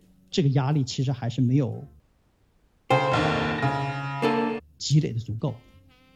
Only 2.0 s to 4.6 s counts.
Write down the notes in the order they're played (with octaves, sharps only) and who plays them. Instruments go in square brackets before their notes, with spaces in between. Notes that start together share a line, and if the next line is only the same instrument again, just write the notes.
[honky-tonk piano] C#3 A4 G5 [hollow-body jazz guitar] C5
[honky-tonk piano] F1 A#1 D#2
C#3 A#6
[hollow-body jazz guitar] A#3 D4 A4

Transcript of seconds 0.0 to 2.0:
这个压力其实还是没有